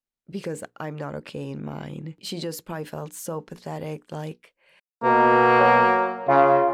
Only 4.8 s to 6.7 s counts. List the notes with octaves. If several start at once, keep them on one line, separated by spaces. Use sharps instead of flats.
B2 A#3
F#3
C#3 F4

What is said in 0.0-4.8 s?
because I'm not okay in mine. She just probably felt so pathetic, like